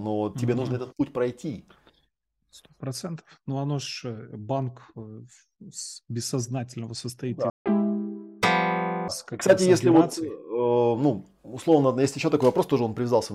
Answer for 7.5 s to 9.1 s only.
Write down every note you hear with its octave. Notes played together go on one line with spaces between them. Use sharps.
G#3 E4 G4
F3 G3 B3